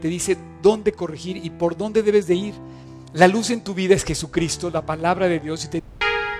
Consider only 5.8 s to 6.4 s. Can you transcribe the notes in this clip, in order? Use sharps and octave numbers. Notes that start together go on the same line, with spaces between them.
G#4 A#4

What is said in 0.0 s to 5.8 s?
te dice dónde corregir y por dónde debes de ir. La luz en tu vida es Jesucristo, la palabra de Dios, y te